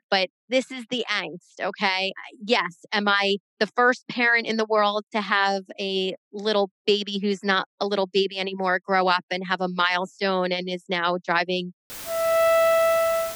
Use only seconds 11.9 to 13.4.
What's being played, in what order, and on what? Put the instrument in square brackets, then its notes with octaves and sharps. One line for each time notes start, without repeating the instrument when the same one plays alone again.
[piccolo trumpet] E5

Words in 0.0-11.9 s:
But this is the angst, okay? Yes. Am I the first parent in the world to have a little baby who's not a little baby anymore grow up and have a milestone and is now driving